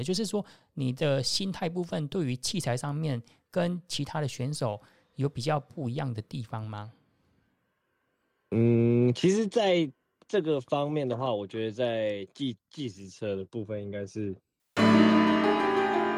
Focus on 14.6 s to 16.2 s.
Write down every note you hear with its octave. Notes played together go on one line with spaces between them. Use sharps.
A1 A2 F#3 A3 D4
D#4
D#4
D#4
G#4
G4
G4
F4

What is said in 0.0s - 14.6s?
就是说，你的心态部分对于器材上面跟其他的选手。有比较不一样的地方吗？嗯，其实在这个方面的话，我觉得在计计时车的部分应该是